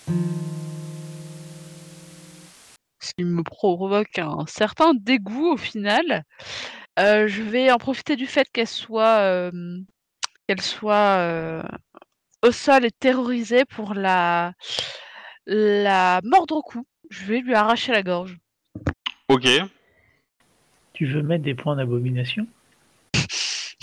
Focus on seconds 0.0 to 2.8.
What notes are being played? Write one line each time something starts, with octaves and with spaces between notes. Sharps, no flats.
D#3 F3